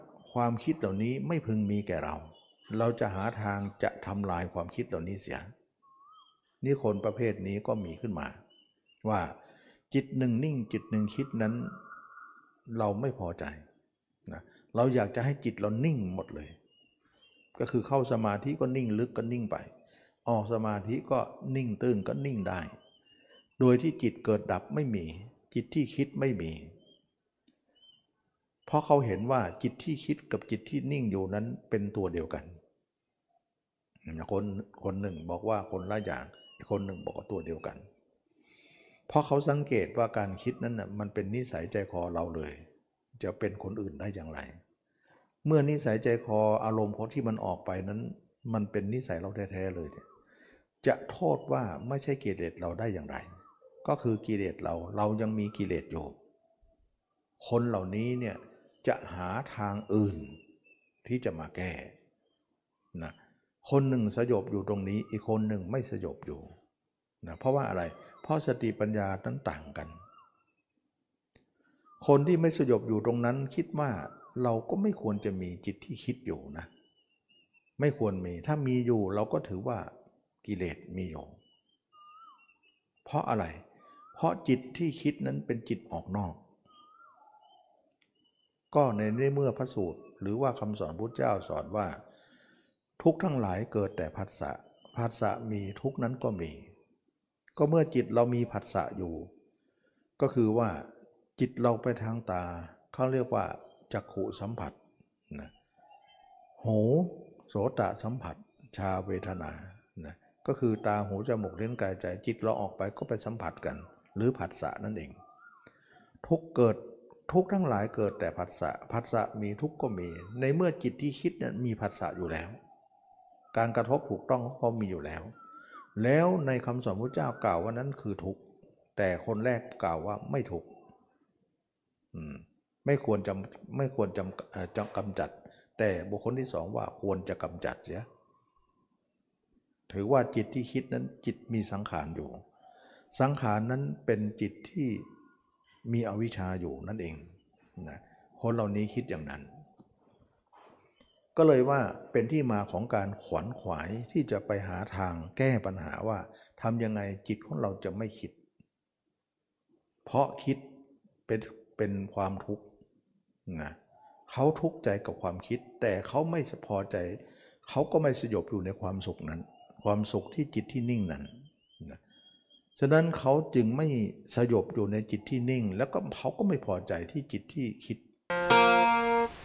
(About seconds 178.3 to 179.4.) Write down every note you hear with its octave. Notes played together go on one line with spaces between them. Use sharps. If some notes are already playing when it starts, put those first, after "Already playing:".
Already playing: F3
A#3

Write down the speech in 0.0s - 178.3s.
ความคิดเหล่านี้ไม่พึงมีแก่เราเราจะหาทางจะทำลายความคิดเหล่านี้เสียนี่คนประเภทนี้ก็มีขึ้นมาว่าจิตหนึ่งนิ่งจิตหนึ่งคิดนั้นเราไม่พอใจนะเราอยากจะให้จิตเรานิ่งหมดเลยก็คือเข้าสมาธิก็นิ่งลึกก็นิ่งไปออกสมาธิก็นิ่งตื้นก็นิ่งได้โดยที่จิตเกิดดับไม่มีจิตที่คิดไม่มีเพราะเขาเห็นว่าจิตที่คิดกับจิตที่นิ่งอยู่นั้นเป็นตัวเดียวกันคนคนหนึ่งบอกว่าคนละอย่างคนหนึ่งบอกว่าตัวเดียวกันเพราะเขาสังเกตว่าการคิดนั้นน่ะมันเป็นนิสัยใจคอเราเลยจะเป็นคนอื่นได้อย่างไรเมื่อนิสัยใจคออารมณ์ของที่มันออกไปนั้นมันเป็นนิสัยเราแท้ๆเลยเนี่ยจะโทษว่าไม่ใช่กิเลสเราได้อย่างไรก็คือกิเลสเราเรายังมีกิเลสอยู่คนเหล่านี้เนี่ยจะหาทางอื่นที่จะมาแก้นะคนหนึ่งสยบอยู่ตรงนี้ อีกคนหนึ่งไม่สยบอยู่นะเพราะว่าอะไรเเพราะสติปัญญานั้นต่างกันคนที่ไม่สยบอยู่ตรงนั้นคิดว่าเราก็ไม่ควรจะมีจิตที่คิดอยู่นะไม่ควรมี ถ้ามีอยู่เราก็ถือว่ากิเลสมีอยู่เพราะอะไรเพราะจิตที่คิดนั้นเป็นจิตออกนอกก็ในเมื่อพระสูตร หรือว่าคำสอนพุทธเจ้าสอนว่าทุกทั้งหลายเกิดแต่ผัสสะผัสสะมีทุกนั้นก็มีก็เมื่อจิตเรามีผัสสะอยู่ก็คือว่าจิตเราไปทางตาเขาเรียกว่าจักขุสัมผัสนะหูโสตสัมผัสชาเวทนานะก็คือตาหูจมูกเล่นกายใจจิตเราออกไปก็ไปสัมผัสกันหรือผัสสะนั่นเองทุกเกิดทุกทั้งหลายเกิดแต่ผัสสะผัสสะมีทุกก็มี ในเมื่อจิตที่คิดนั้นมีผัสสะอยู่แล้วการกระทบถูกต้องก็มีอยู่แล้วแล้วในคำสอนพระเจ้ากล่าวว่านั้นคือทุกแต่คนแรกกล่าวว่าไม่ทุกไม่ควรจำไม่ควรจำจำกำจัดแต่บุคคลที่สองว่าควรจะกำจัดเสียถือว่าจิตที่คิดนั้นจิตมีสังขารอยู่สังขารนั้นเป็นจิตที่มีอวิชชาอยู่นั่นเองนะคนเหล่านี้คิดอย่างนั้นก็เลยว่าเป็นที่มาของการขวนขวายที่จะไปหาทางแก้ปัญหาว่าทำยังไงจิตของเราจะไม่คิดเพราะคิดเป็นเป็นความทุกข์นะเขาทุกข์ใจกับความคิด แต่เขาไม่พอใจเขาก็ไม่สยบอยู่ในความสุขนั้นความสุขที่จิตที่นิ่งนั้นนะฉะนั้นเขาจึงไม่สยบอยู่ในจิตที่นิ่ง แล้วก็เขาก็ไม่พอใจที่จิตที่คิด